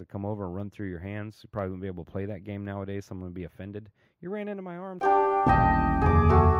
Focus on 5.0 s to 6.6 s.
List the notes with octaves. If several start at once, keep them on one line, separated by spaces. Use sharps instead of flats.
D4 G4 G5
D#1 A1 C#4 D#5 G5 A5
F1 D#2 D3 G#4 D6
A3 F#4